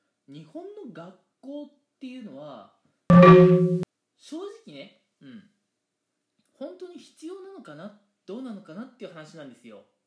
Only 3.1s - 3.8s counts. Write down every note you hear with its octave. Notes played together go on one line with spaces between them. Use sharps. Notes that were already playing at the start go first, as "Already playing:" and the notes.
Already playing: F3
E3 F#4